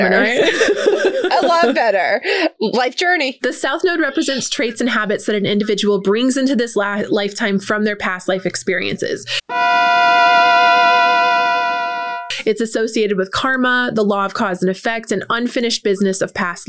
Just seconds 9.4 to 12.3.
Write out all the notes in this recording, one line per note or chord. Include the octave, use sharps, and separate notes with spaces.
B4 F5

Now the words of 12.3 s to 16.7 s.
It's associated with karma, the law of cause and effect, and unfinished business of past